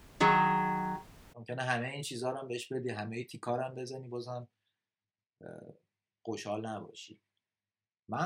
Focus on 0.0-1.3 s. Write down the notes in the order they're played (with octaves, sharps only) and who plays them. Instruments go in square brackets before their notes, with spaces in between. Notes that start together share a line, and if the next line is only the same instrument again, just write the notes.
[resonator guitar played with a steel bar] D#3 F#3 G#4